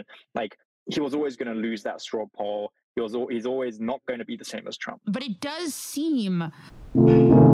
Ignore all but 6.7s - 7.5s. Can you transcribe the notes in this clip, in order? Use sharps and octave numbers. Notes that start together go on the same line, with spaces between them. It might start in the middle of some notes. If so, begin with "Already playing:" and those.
C3 D#3 A3 C#4 F4
C3 D#3 A3 C#4 F4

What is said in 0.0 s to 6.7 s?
And like he was always going to lose that straw poll he's always not going to be the same as Trump. But it does seem